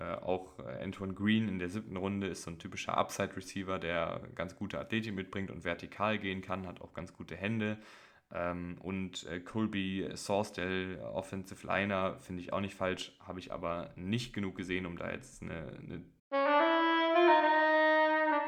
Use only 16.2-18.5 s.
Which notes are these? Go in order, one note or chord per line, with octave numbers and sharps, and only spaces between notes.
C#4
D4
E4
F4
D#4
D#4
D4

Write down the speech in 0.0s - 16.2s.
Äh, auch äh, Antoine Green in der siebten Runde ist so ein typischer Upside-Receiver, der ganz gute Athletik mitbringt und vertikal gehen kann, hat auch ganz gute Hände. Ähm, und äh, Colby Sorsdale, Offensive Liner, finde ich auch nicht falsch, habe ich aber nicht genug gesehen, um da jetzt eine, eine